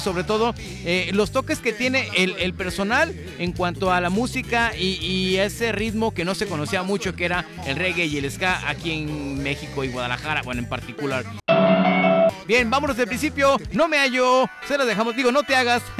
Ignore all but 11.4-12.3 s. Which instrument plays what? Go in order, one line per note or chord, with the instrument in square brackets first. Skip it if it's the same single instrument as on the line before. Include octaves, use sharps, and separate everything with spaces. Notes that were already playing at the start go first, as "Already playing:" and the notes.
[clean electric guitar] F#2 D#3 G3 E5
F5
F#5
E5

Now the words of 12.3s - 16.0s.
Bien, vámonos del principio, no me hallo, se los dejamos, digo, no te hagas,